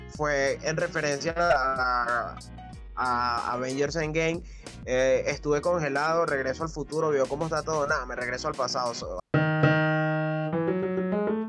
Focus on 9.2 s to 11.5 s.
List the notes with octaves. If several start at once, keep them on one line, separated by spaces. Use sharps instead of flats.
D#3
D#3
E3
F#3
F#3
F#3
G#3
A3